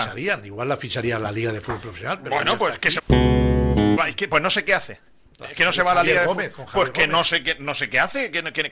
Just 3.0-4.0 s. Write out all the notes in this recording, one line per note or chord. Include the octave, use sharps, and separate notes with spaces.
C#2 B2
G#2